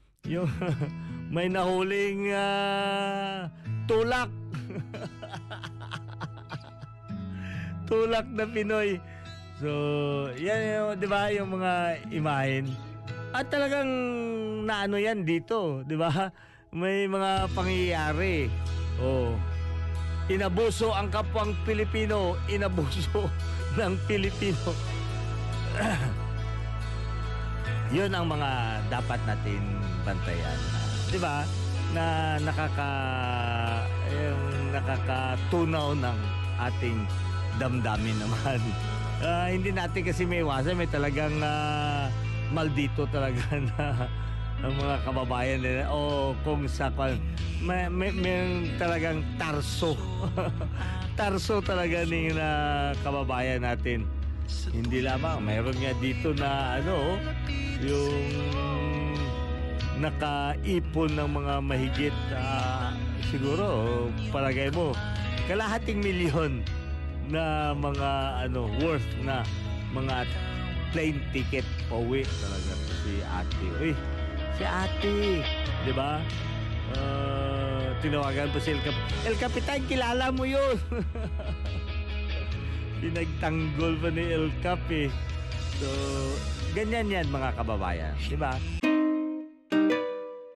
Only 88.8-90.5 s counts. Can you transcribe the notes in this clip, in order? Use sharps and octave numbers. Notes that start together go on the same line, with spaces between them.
C4 D#4 D#5
G3 D#4
B4 D5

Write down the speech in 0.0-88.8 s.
Yung may nahuling ah, tulak. tulak na Pinoy. So, yan yung, di ba, yung mga imahen. At talagang naano yan dito, di ba? May mga pangyayari. Oh. Inabuso ang kapwang Pilipino, inabuso ng Pilipino. Yun ang mga dapat natin bantayan. Di ba? Na nakaka yung nakakatunaw ng ating damdamin naman. Ah, hindi natin kasi may iwasan, may talagang ah, maldito talaga na ang mga kababayan nila o kung sa kwan may, may, may talagang tarso. Tarso talaga ng na kababayan natin. Hindi lamang mayroon nga dito na ano yung nakaipon ng mga mahigit ah, siguro palagay mo kalahating milyon na mga ano worth na mga plane ticket pauwi talaga si ate. Uy, si ate, di ba? Uh, tinawagan pa si El Cap El Capitan, kilala mo yun. Pinagtanggol pa ni El Cap eh. So, ganyan yan mga kababayan. Di ba?